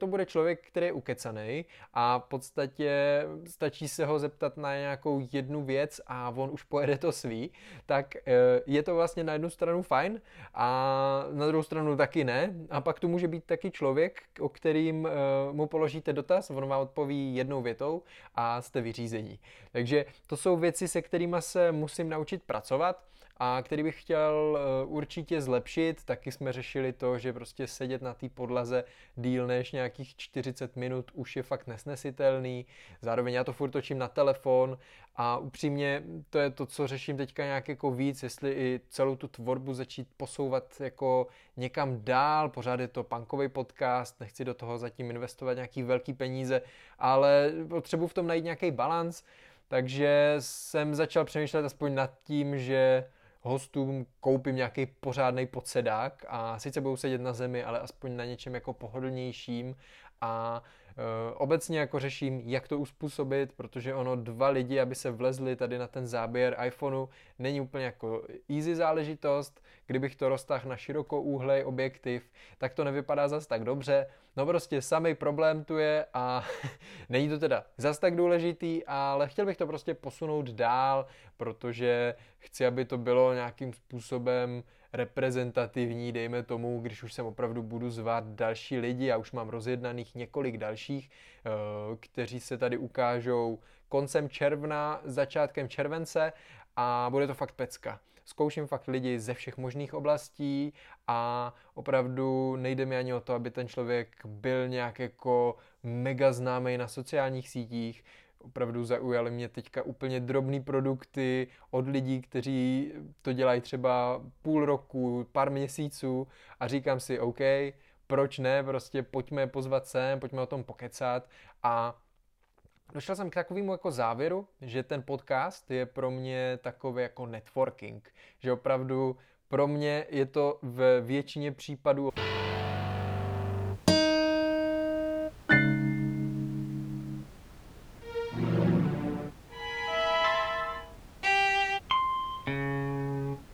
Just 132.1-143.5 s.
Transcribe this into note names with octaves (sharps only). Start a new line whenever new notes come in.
G2 A3
D#4
C#3 G#3 D#4 F#6 A6 C7
A#4
F2 A#2 E3 F#3
D3
A#4 G#5 B5
E5
C6 E6 A6
G4
C6
C#3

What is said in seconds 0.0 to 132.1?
to bude člověk, který je ukecaný a v podstatě stačí se ho zeptat na nějakou jednu věc a on už pojede to svý, tak eh, je to vlastně na jednu stranu fajn a na druhou stranu taky ne. A pak tu může být taky člověk, o kterým eh, mu položíte dotaz, on vám odpoví jednou větou a jste vyřízení. Takže to jsou věci, se kterými se musím naučit pracovat a který bych chtěl eh, určitě zlepšit. Taky jsme řešili to, že prostě sedět na té podlaze díl než nějakých 40 minut už je fakt nesnesitelný. Zároveň já to furt točím na telefon a upřímně to je to, co řeším teďka nějak jako víc, jestli i celou tu tvorbu začít posouvat jako někam dál. Pořád je to punkový podcast, nechci do toho zatím investovat nějaký velký peníze, ale potřebuji v tom najít nějaký balans. Takže jsem začal přemýšlet aspoň nad tím, že hostům koupím nějaký pořádný podsedák a sice budou sedět na zemi, ale aspoň na něčem jako pohodlnějším a e, obecně jako řeším, jak to uspůsobit, protože ono dva lidi, aby se vlezli tady na ten záběr iPhoneu, není úplně jako easy záležitost. Kdybych to roztáhl na širokouhlej objektiv, tak to nevypadá zas tak dobře. No prostě samý problém tu je a není to teda zas tak důležitý, ale chtěl bych to prostě posunout dál, protože chci, aby to bylo nějakým způsobem reprezentativní, dejme tomu, když už sem opravdu budu zvát další lidi, já už mám rozjednaných několik dalších, eh, kteří se tady ukážou koncem června, začátkem července a bude to fakt pecka. Zkouším fakt lidi ze všech možných oblastí a opravdu nejde mi ani o to, aby ten člověk byl nějak jako mega známý na sociálních sítích, opravdu zaujaly mě teďka úplně drobné produkty od lidí, kteří to dělají třeba půl roku, pár měsíců a říkám si, OK, proč ne, prostě pojďme pozvat sem, pojďme o tom pokecat. A došel jsem k takovému jako závěru, že ten podcast je pro mě takový jako networking, že opravdu pro mě je to v většině případů